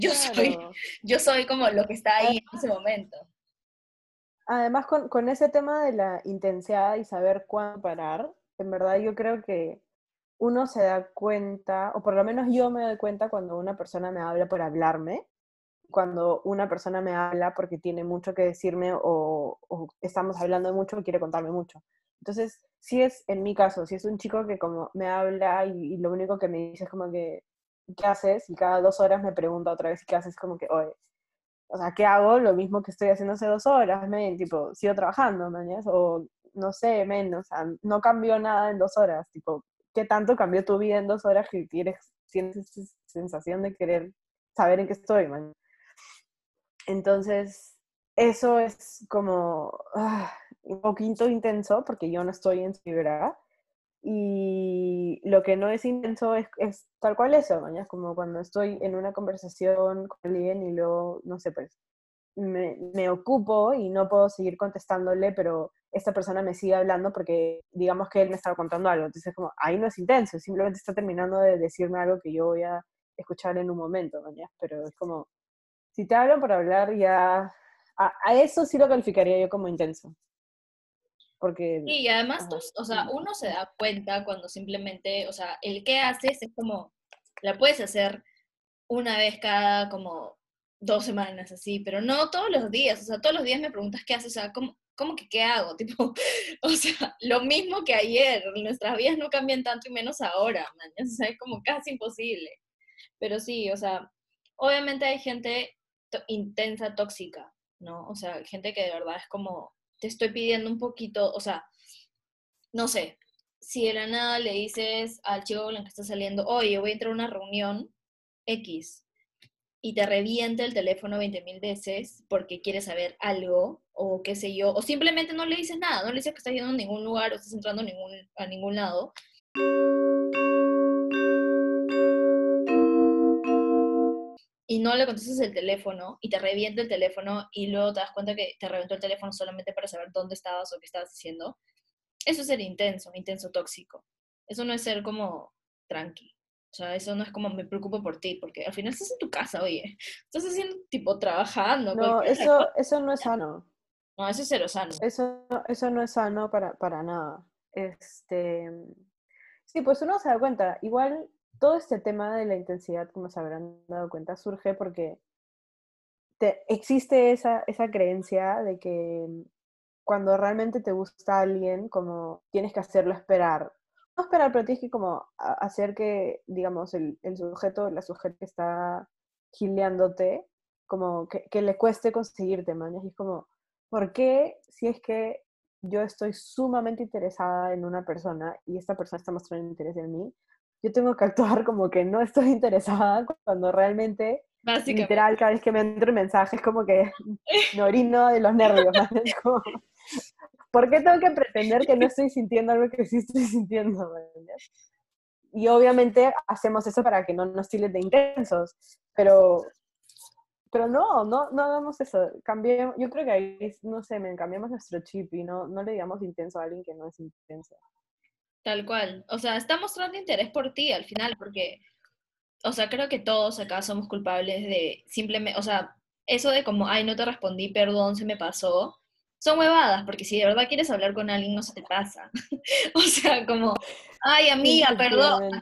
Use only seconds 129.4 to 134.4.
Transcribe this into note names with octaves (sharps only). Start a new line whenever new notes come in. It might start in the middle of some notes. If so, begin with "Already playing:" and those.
C#4 G4 C#5
C#4 G4 C#5
C#4 G4 C#5
C#4 G4 C#5
C4 E4 A#4 F5
C4 E4 A#4 F5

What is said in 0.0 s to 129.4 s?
yo soy, yo soy como lo que está ahí en ese momento. Además, con, con ese tema de la intensidad y saber cuándo parar, en verdad yo creo que uno se da cuenta, o por lo menos yo me doy cuenta cuando una persona me habla por hablarme, cuando una persona me habla porque tiene mucho que decirme o, estamos hablando mucho o quiere contarme mucho. Entonces, si es en mi caso, si es un chico que como me habla y, lo único que me dice es como que, ¿qué haces? Y cada dos horas me pregunta otra vez, ¿qué haces? Como que, oye, o sea, ¿qué hago? Lo mismo que estoy haciendo hace dos horas, men, tipo, sigo trabajando, mañana, o no sé, menos, o sea, no cambió nada en dos horas, tipo, ¿qué tanto cambió tu vida en dos horas que tienes, tienes sensación de querer saber en qué estoy, man? Entonces, eso es como ah, un poquito intenso porque yo no estoy en fibra. Y lo que no es intenso es, es tal cual eso, ¿no? Como cuando estoy en una conversación con alguien y luego, no sé, pues me, me, ocupo y no puedo seguir contestándole, pero esta persona me sigue hablando porque digamos que él me estaba contando algo. Entonces, como ahí no es intenso, simplemente está terminando de decirme algo que yo voy a escuchar en un momento, ¿no? Pero es como, si te hablan por hablar, ya a, eso sí lo calificaría yo como intenso. Porque... y además, o sea, uno se da cuenta cuando simplemente, o sea, el que haces es como, la puedes hacer una vez cada como dos semanas, así, pero no todos los días, o sea, todos los días me preguntas qué haces, o sea, ¿cómo, cómo que qué hago? Tipo, o sea, lo mismo que ayer, nuestras vidas no cambian tanto y menos ahora, man, o sea, es como casi imposible. Pero sí, o sea, obviamente hay gente intensa, tóxica, ¿no? O sea, gente que de verdad es como, te estoy pidiendo un poquito, o sea, no sé, si de la nada le dices al chico con el que está saliendo, oye, voy a entrar a una reunión X, y te revienta el teléfono 20 mil veces porque quiere saber algo, o qué sé yo, o simplemente no le dices nada, no le dices que estás yendo a ningún lugar o estás entrando a ningún, a ningún lado,